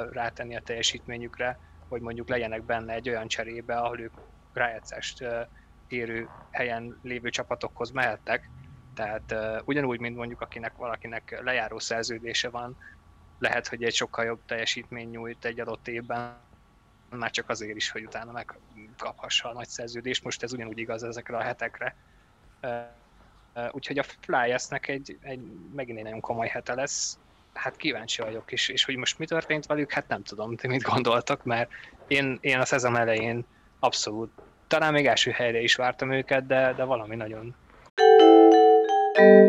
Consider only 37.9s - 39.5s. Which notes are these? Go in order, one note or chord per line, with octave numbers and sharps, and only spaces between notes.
G4 A4 F#5 G5
E4 A4 C5 E5 F#5 G5
A4 F#5
G#4 G5
G3 B3 G4 A4 D#5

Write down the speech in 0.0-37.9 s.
rátenni a teljesítményükre, hogy mondjuk legyenek benne egy olyan cserébe, ahol ők rájátszást érő helyen lévő csapatokhoz mehettek. Tehát ugyanúgy, mint mondjuk akinek valakinek lejáró szerződése van, lehet, hogy egy sokkal jobb teljesítmény nyújt egy adott évben, már csak azért is, hogy utána megkaphassa a nagy szerződést. Most ez ugyanúgy igaz ezekre a hetekre. Úgyhogy a Flyersnek egy, egy megint egy nagyon komoly hete lesz. Hát kíváncsi vagyok, és, és hogy most mi történt velük, hát nem tudom, ti mit gondoltak, mert én, én a szezon elején abszolút, talán még első helyre is vártam őket, de, de valami nagyon,